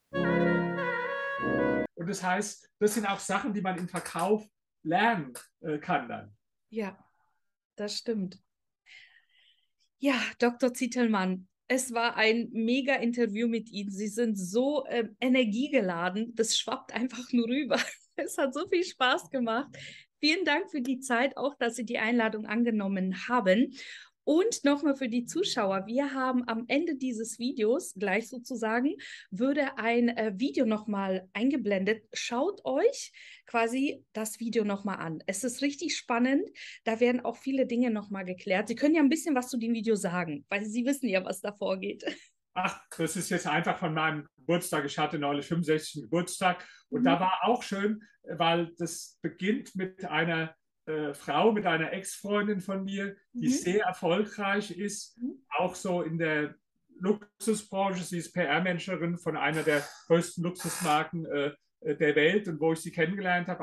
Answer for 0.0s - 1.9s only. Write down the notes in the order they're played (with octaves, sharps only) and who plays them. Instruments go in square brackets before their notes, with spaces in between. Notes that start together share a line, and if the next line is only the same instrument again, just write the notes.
[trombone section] C#2 C#3 F3 G#3 [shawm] C#5
[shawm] A#4
B4
B4
A#4
C#5
B4
A#4
B4
C#5
[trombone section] C#2 B2 A#3 D#4 [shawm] C#5
[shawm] B4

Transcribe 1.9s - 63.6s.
Und das heißt, das sind auch Sachen, die man im Verkauf lernen äh, kann dann. Ja, das stimmt. Ja, Dr. Zittelmann, es war ein mega Interview mit Ihnen. Sie sind so äh, energiegeladen. Das schwappt einfach nur rüber. Es hat so viel Spaß gemacht. Vielen Dank für die Zeit, auch dass Sie die Einladung angenommen haben. Und nochmal für die Zuschauer, wir haben am Ende dieses Videos, gleich sozusagen, würde ein äh, Video nochmal eingeblendet. Schaut euch quasi das Video nochmal an. Es ist richtig spannend. Da werden auch viele Dinge nochmal geklärt. Sie können ja ein bisschen was zu dem Video sagen, weil Sie wissen ja, was da vorgeht. Ach, das ist jetzt einfach von meinem Geburtstag. Ich hatte neulich 65. Geburtstag. Und mhm. da war auch schön, weil das beginnt mit einer äh, Frau, mit einer Ex-Freundin von mir, die mhm. sehr erfolgreich ist, mhm. auch so in der Luxusbranche. Sie ist PR-Managerin von einer der größten Luxusmarken äh, der Welt und wo ich sie kennengelernt habe.